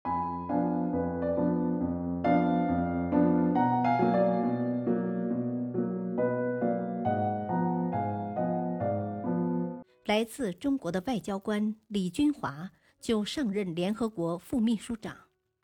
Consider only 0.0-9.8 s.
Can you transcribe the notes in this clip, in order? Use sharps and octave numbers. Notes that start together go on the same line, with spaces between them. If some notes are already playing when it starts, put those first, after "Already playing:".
F2 G#5 B5
F3 B3 D4 F5 G#5
F2 B4
D5
F3 B3 D4
F2
F3 B3 D4 D5 F5
F2
F3 B3 D4
B2 F#5 A#5
F5 G#5
F#3 A#3
D5
B2
F#3 A#3
B2
F#3 A#3
B2 B4 D#5
F#3 A#3 D5 F5
G#2 D#5 F#5
F3 B3 F#5 A#5
G#2 F5 G#5
F3 B3 D#5 F#5
G#2 D5 F5
F3 B3